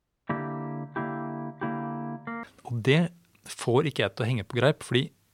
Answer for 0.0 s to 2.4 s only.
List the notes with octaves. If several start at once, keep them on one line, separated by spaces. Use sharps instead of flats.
D3 A#3 E4 G4
D3 A#3 E4 G4
D3 A#3 E4 G4
A#3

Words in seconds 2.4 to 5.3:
Og det får ikke jeg til å henge på greip, fordi